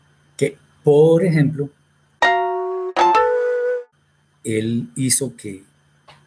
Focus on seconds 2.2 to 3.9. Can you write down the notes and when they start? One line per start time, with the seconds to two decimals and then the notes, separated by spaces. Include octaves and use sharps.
2.22 F#4 F5 A#5
2.96 F#3 F4 G#4 A5
3.15 A4 B4